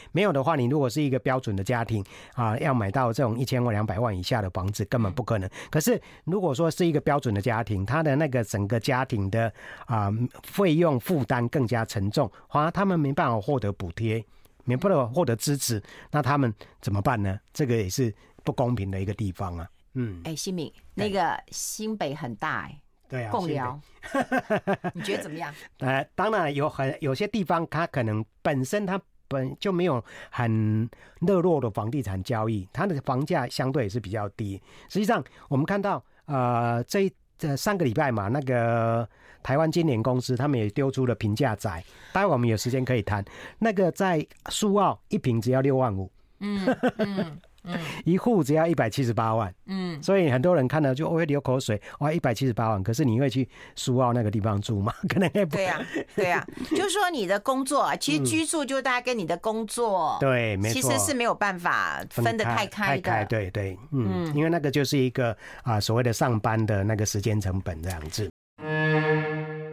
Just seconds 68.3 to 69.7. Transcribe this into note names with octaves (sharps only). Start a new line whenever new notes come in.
D#3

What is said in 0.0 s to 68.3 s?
没有的话，你如果是一个标准的家庭啊，要买到这种一千或两百万以下的房子，根本不可能。可是如果说是一个标准的家庭，他的那个整个家庭的啊费用负担更加沉重，反而，他们没办法获得补贴，没办法获得支持，那他们怎么办呢？这个也是不公平的一个地方啊。嗯，哎，新民，那个新北很大哎。对啊，贡寮，你觉得怎么样？呃，当然有很有些地方，它可能本身它本就没有很热络的房地产交易，它的房价相对也是比较低。实际上，我们看到呃，这这上个礼拜嘛，那个台湾金联公司他们也丢出了平价宅，待会我们有时间可以谈。那个在苏澳一平只要六万五。嗯。嗯嗯， 一户只要一百七十八万，嗯，所以很多人看了就会流口水，哇，一百七十八万，可是你会去苏澳那个地方住吗？可能也不。对呀，对呀， 就是说你的工作，其实居住就大概跟你的工作，对，没错，其实是没有办法分得太开的，对对，嗯，因为那个就是一个啊所谓的上班的那个时间成本这样子。